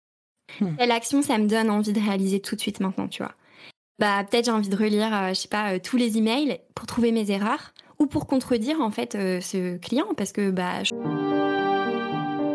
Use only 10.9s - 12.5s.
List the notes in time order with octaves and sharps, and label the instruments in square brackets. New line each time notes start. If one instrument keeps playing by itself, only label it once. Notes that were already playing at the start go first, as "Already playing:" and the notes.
Already playing: [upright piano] G3 A#3
[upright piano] D3 [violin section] G4 G5
[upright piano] D4
G3
A#3
D3
D4